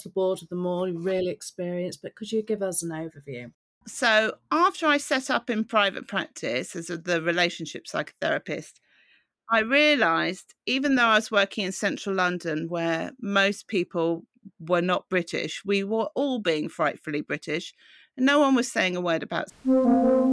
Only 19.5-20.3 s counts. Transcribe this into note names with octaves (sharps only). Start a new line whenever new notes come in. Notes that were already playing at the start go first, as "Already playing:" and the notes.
C4
A#3
C4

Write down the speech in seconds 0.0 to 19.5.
the board with them all, you're really experienced, but could you give us an overview? So after I set up in private practice as a, the relationship psychotherapist, I realised, even though I was working in central London, where most people were not British. We were all being frightfully British. And no one was saying a word about